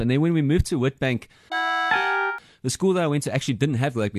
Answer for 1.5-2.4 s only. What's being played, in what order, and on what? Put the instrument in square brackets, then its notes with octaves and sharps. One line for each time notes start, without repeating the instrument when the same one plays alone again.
[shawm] E4 [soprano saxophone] F#5
[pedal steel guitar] G4 G#5 A5 [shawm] A#4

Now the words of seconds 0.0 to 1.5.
And then when we moved to Witbank,